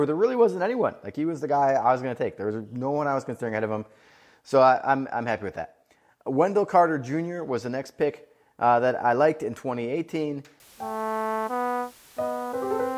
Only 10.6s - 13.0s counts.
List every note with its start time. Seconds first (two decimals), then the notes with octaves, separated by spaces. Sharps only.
10.80 A3 G5
11.49 B3
12.18 B3 D#5
12.53 C4 B4
12.62 G4
12.71 A4
12.79 B4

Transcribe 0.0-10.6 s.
Who there really wasn't anyone. Like he was the guy I was going to take. There was no one I was considering ahead of him. So I, I'm I'm happy with that. Wendell Carter Jr. was the next pick uh, that I liked in 2018.